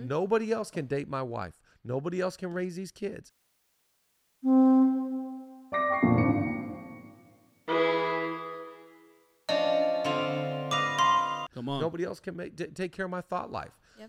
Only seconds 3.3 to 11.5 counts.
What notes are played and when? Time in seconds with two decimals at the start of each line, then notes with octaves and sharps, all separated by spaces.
4.43 C4
5.72 D5 D6 A#6
5.90 G5 C#6 C7
6.02 F2 A#2 D3
6.15 G#1 C#7
7.68 E3 G#4
9.49 F3 C#4 D4 D5 D#5
10.04 D3 C4 F4
10.71 B4 D#5 F5 D6
10.99 F5 C6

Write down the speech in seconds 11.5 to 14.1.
Come on. Nobody else can make, t- take care of my thought life. Yep.